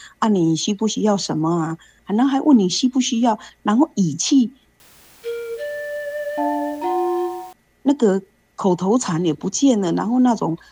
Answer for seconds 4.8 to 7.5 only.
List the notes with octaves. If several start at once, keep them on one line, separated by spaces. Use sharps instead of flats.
A#4
D5
D4 F5 A5
F4 F#5 A#5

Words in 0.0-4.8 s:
啊，你需不需要什么啊？然后还问你需不需要，然后语气